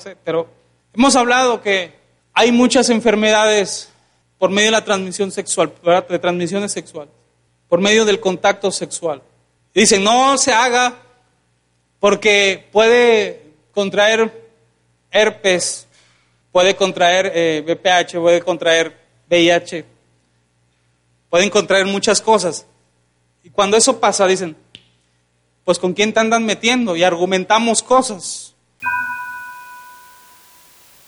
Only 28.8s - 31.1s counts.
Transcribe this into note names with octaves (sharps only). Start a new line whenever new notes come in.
B5 F#6 G6 D#7